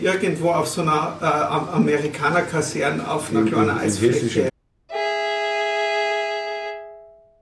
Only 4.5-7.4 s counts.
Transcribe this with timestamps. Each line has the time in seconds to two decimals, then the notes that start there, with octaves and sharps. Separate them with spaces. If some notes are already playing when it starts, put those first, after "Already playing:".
4.92 G#4 E5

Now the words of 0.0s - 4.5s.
irgendwo auf so einer äh, Am- Amerikanerkaserne auf einer in, kleinen in, in Hessischen, Eisfläche.